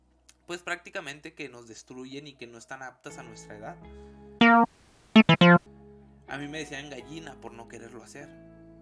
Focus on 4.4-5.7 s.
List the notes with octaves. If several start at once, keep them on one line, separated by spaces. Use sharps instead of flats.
A#3
A3
E3
F3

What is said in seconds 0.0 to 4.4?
pues prácticamente que nos destruyen y que no están aptas a nuestra edad.